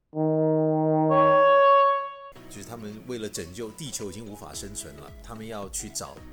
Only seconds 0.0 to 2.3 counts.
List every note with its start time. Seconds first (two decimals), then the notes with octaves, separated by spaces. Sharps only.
0.16 D#3
1.11 C#5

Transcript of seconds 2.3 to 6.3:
就是他们为了拯救地球已经无法生存了，他们要去找